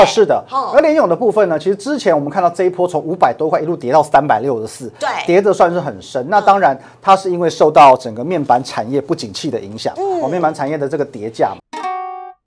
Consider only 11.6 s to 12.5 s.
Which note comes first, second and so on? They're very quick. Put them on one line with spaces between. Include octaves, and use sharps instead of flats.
D#4 A4 G4 F#4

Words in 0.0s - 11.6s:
哦，是的。哦而联咏的部分呢，其实之前我们看到这一波从五百多块一路跌到三百六十四，对跌的算是很深。那当然，它是因为受到整个面板产业不景气的影响，哦，面板产业的这个叠价嘛。